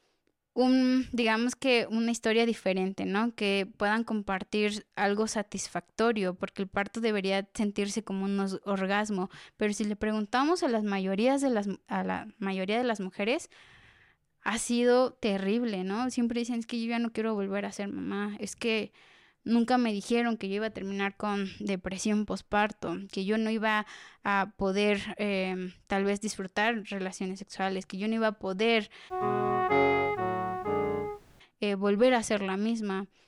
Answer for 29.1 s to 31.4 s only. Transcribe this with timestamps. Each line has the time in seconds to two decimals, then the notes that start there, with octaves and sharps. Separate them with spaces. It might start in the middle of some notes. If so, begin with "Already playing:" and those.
Already playing: F#4
29.20 B2 G#3
29.68 F#2 C#3 F#3 G#4
30.16 A2 F#3 F#4
30.63 F#2 D3 G#3 G#4